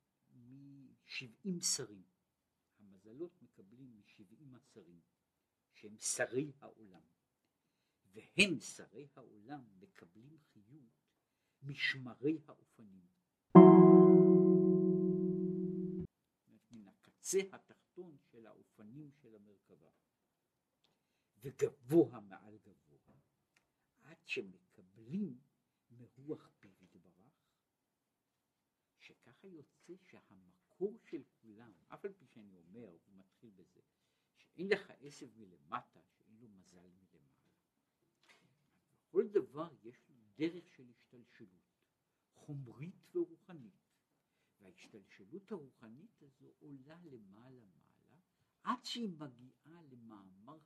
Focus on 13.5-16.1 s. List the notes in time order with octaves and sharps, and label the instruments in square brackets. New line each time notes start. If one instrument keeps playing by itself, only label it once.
[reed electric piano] E3 F#3 E4 F#4 C6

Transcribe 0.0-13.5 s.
משבעים שרים. המזלות מקבלים משבעים השרים, שהם שרי העולם. והם, שרי העולם, מקבלים חיות משמרי האופנים.